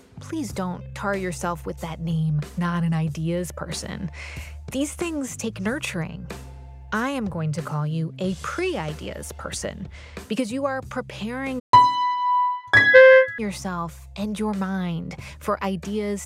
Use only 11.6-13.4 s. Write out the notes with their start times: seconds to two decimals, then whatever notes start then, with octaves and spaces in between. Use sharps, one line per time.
11.73 B5
12.73 G#6 B6
12.94 C5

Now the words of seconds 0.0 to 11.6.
please don't tar yourself with that name, not an ideas person. These things take nurturing. I am going to call you a pre ideas person because you are preparing